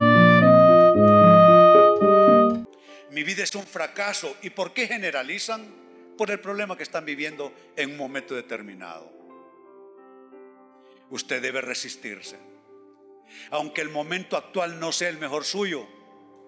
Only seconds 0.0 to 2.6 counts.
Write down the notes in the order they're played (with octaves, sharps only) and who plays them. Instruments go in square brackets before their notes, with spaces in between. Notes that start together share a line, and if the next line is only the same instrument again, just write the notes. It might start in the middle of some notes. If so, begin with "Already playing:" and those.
Already playing: [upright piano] A#2 D4 [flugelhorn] D5
[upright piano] F3
[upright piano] C4 [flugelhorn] D#5
[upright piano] F4
[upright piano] G#2 [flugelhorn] D#5
[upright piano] F3
F4
G#4
[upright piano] G3 [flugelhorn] D#5
[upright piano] A#3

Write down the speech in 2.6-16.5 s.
mi vida es un fracaso. ¿Y por qué generalizan? Por el problema que están viviendo en un momento determinado. Usted debe resistirse. Aunque el momento actual no sea el mejor suyo,